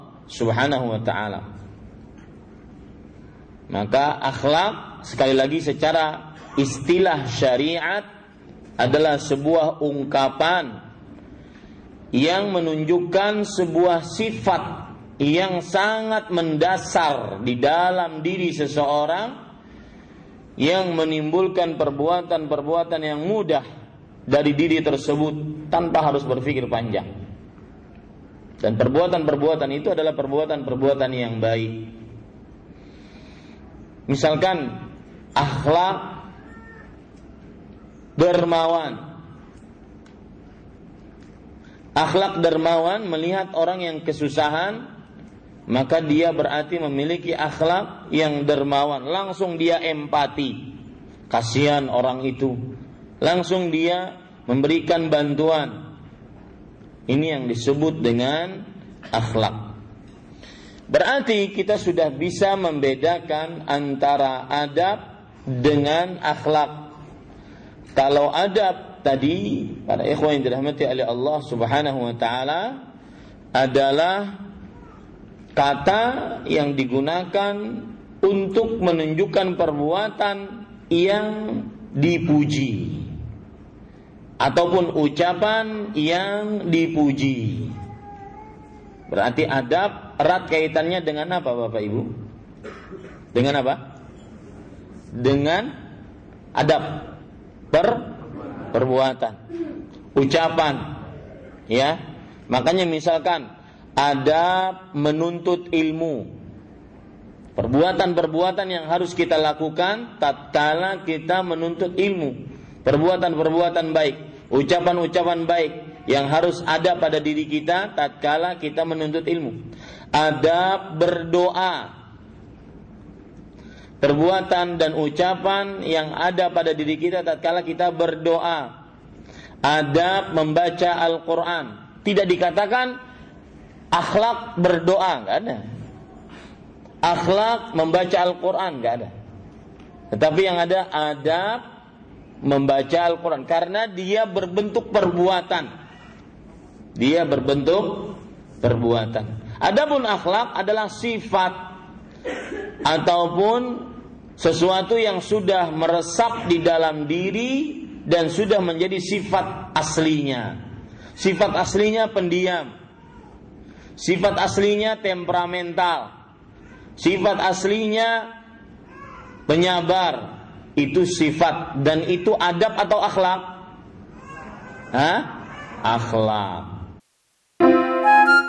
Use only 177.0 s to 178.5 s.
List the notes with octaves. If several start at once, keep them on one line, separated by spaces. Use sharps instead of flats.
C4 E4 F4
G#5
F6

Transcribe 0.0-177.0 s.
Subhanahu wa taala. Maka akhlak sekali lagi secara istilah syariat adalah sebuah ungkapan yang menunjukkan sebuah sifat yang sangat mendasar di dalam diri seseorang yang menimbulkan perbuatan-perbuatan yang mudah dari diri tersebut tanpa harus berpikir panjang. Dan perbuatan-perbuatan itu adalah perbuatan-perbuatan yang baik. Misalkan akhlak dermawan. Akhlak dermawan melihat orang yang kesusahan maka dia berarti memiliki akhlak yang dermawan. Langsung dia empati. Kasihan orang itu. Langsung dia memberikan bantuan ini yang disebut dengan akhlak. Berarti kita sudah bisa membedakan antara adab dengan akhlak. Kalau adab tadi para ikhwan yang dirahmati oleh Allah Subhanahu wa taala adalah kata yang digunakan untuk menunjukkan perbuatan yang dipuji ataupun ucapan yang dipuji. Berarti adab erat kaitannya dengan apa Bapak Ibu? Dengan apa? Dengan adab per perbuatan, ucapan. Ya. Makanya misalkan adab menuntut ilmu. Perbuatan-perbuatan yang harus kita lakukan tatkala kita menuntut ilmu. Perbuatan-perbuatan baik ucapan-ucapan baik yang harus ada pada diri kita tatkala kita menuntut ilmu. Ada berdoa. Perbuatan dan ucapan yang ada pada diri kita tatkala kita berdoa. Ada membaca Al-Qur'an. Tidak dikatakan akhlak berdoa, enggak ada. Akhlak membaca Al-Qur'an enggak ada. Tetapi yang ada adab membaca Al-Quran karena dia berbentuk perbuatan. Dia berbentuk perbuatan. Adapun akhlak adalah sifat ataupun sesuatu yang sudah meresap di dalam diri dan sudah menjadi sifat aslinya. Sifat aslinya pendiam. Sifat aslinya temperamental. Sifat aslinya penyabar, itu sifat dan itu adab atau akhlak? Hah? Akhlak.